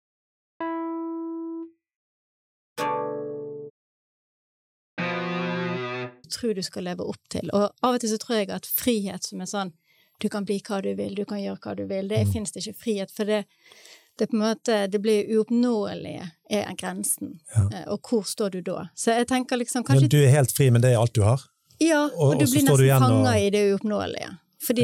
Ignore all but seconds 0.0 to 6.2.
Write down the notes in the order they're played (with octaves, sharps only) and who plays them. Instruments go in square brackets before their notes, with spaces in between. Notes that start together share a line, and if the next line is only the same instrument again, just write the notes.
[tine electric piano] E4
[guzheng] B2 D3 A3 G#4 C#5 D5
[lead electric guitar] B2 [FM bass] F3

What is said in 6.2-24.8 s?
tror du skal leve opp til? Og av og til så tror jeg at frihet som er sånn du kan bli hva du vil, du kan gjøre hva du vil, det Mm. finnes det ikke frihet, for det, det på en måte, det blir uoppnåelig, er grensen. Ja. Eh, Og hvor står du da? Så jeg tenker liksom kanskje du er helt fri, men det er alt du har? Ja, og- og, du blir nesten fanga og- i det uoppnåelige. Fordi